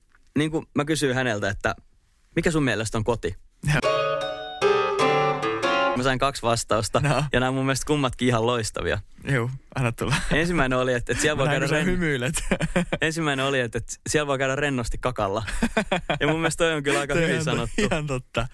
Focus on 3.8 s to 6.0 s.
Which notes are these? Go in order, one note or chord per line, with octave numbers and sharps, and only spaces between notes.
D3 C#5 D#5
F#5
G3 G#4 A4 C5
D3 F#3 C4 D4
A2
F#3 C4 C#4 F4